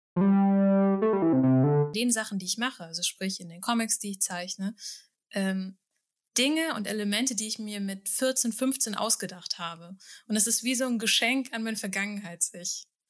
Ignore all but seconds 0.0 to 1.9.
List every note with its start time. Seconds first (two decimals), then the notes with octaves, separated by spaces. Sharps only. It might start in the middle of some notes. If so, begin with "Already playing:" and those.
0.16 F3
0.21 G3
1.02 A3
1.13 G3
1.22 E3
1.33 C3
1.43 C3
1.63 D3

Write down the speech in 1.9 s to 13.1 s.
den Sachen, die ich mache, also sprich in den Comics, die ich zeichne, ähm, Dinge und Elemente, die ich mir mit 14, 15 ausgedacht habe. Und es ist wie so ein Geschenk an mein Vergangenheits-Ich.